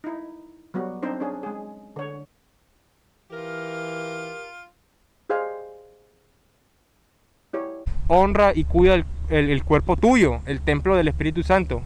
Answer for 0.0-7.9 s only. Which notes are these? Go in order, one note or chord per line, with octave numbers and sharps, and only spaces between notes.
D#4 E4
F#3 G3 B3 F#4
C4 D4 D#4 C5
C#4 D4 G#4
G#3 G#4
D3 C#5
E3 F4 G4 A#4
G4 G#4 C5 D#5 F5 G#5
E4 G4 C#5